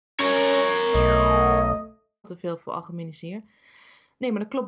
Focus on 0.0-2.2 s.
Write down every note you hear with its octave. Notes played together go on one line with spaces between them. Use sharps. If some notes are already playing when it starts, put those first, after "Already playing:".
C#4 A#4 C#5
B1 A3 D#5